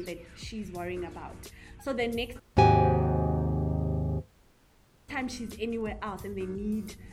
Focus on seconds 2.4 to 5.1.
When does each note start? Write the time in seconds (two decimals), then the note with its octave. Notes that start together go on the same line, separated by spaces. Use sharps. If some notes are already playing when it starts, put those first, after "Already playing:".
2.57 D#2 G#2 C3 F#4 G4 G#5